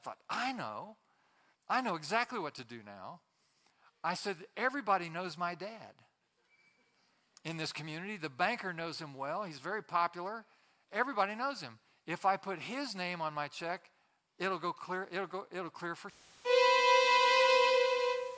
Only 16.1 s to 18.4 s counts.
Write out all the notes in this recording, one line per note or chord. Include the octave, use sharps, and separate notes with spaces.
B4 C5